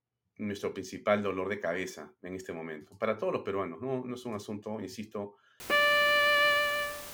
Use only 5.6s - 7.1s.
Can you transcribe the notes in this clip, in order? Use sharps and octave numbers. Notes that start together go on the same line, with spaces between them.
D5